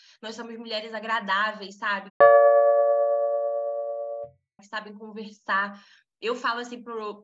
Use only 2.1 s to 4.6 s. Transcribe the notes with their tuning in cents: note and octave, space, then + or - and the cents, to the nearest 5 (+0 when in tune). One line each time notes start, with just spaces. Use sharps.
A#4 -25 D5 -40 F5 +0